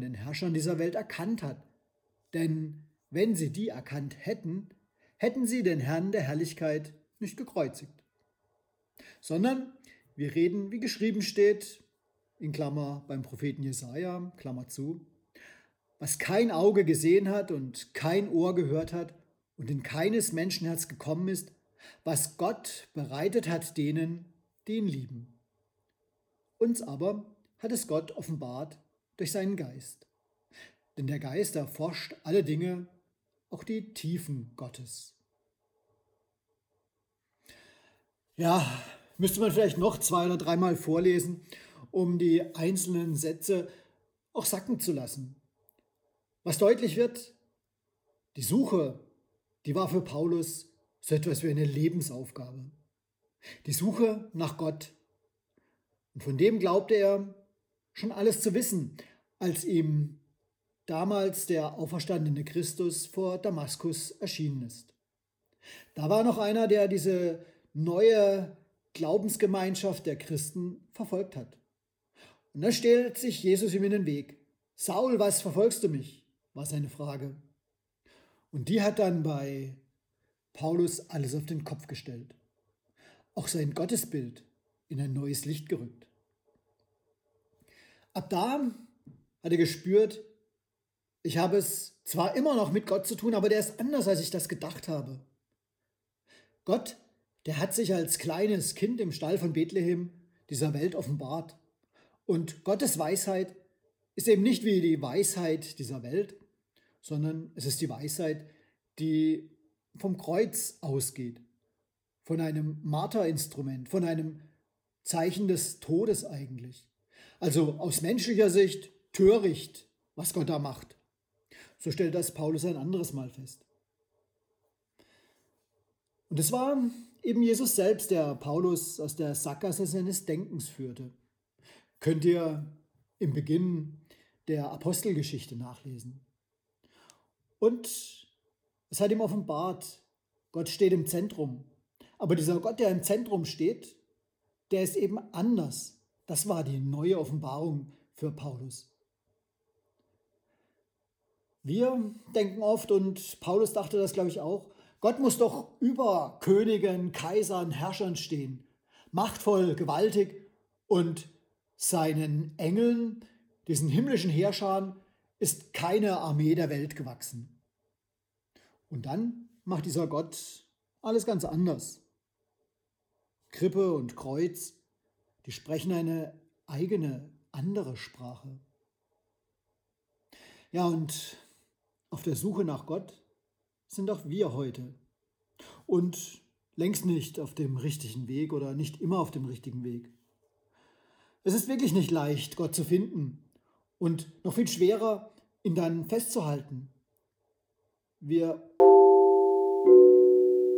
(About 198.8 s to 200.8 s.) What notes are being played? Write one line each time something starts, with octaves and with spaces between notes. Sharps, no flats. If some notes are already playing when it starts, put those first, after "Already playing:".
Already playing: E4 G4 C5 F5 A5
D4 F#4 B4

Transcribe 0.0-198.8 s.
den Herrschern dieser Welt erkannt hat. Denn wenn sie die erkannt hätten, hätten sie den Herrn der Herrlichkeit nicht gekreuzigt. Sondern wir reden, wie geschrieben steht, in Klammer beim Propheten Jesaja, Klammer zu, was kein Auge gesehen hat und kein Ohr gehört hat und in keines Menschenherz gekommen ist, was Gott bereitet hat denen, die ihn lieben. Uns aber hat es Gott offenbart durch seinen Geist. Denn der Geist erforscht alle Dinge, auch die Tiefen Gottes. Ja, müsste man vielleicht noch zwei oder dreimal vorlesen, um die einzelnen Sätze auch sacken zu lassen. Was deutlich wird, die Suche, die war für Paulus so etwas wie eine Lebensaufgabe. Die Suche nach Gott. Und von dem glaubte er schon alles zu wissen, als ihm damals der auferstandene Christus vor Damaskus erschienen ist. Da war noch einer, der diese neue Glaubensgemeinschaft der Christen verfolgt hat. Und da stellt sich Jesus ihm in den Weg. Saul, was verfolgst du mich? war seine Frage. Und die hat dann bei Paulus alles auf den Kopf gestellt. Auch sein Gottesbild in ein neues Licht gerückt. Ab da hat er gespürt, ich habe es zwar immer noch mit Gott zu tun, aber der ist anders, als ich das gedacht habe. Gott, der hat sich als kleines Kind im Stall von Bethlehem dieser Welt offenbart. Und Gottes Weisheit ist eben nicht wie die Weisheit dieser Welt, sondern es ist die Weisheit, die vom Kreuz ausgeht, von einem Marterinstrument, von einem Zeichen des Todes eigentlich. Also aus menschlicher Sicht töricht, was Gott da macht. So stellt das Paulus ein anderes Mal fest. Und es war eben Jesus selbst, der Paulus aus der Sackgasse seines Denkens führte. Könnt ihr im Beginn der Apostelgeschichte nachlesen. Und es hat ihm offenbart, Gott steht im Zentrum. Aber dieser Gott, der im Zentrum steht, der ist eben anders. Das war die neue Offenbarung für Paulus. Wir denken oft, und Paulus dachte das, glaube ich, auch, Gott muss doch über Königen, Kaisern, Herrschern stehen, machtvoll, gewaltig und seinen Engeln, diesen himmlischen Herrschern, ist keine Armee der Welt gewachsen. Und dann macht dieser Gott alles ganz anders. Krippe und Kreuz, die sprechen eine eigene, andere Sprache. Ja, und auf der Suche nach Gott sind auch wir heute. Und längst nicht auf dem richtigen Weg oder nicht immer auf dem richtigen Weg. Es ist wirklich nicht leicht, Gott zu finden und noch viel schwerer, ihn dann festzuhalten. Wir,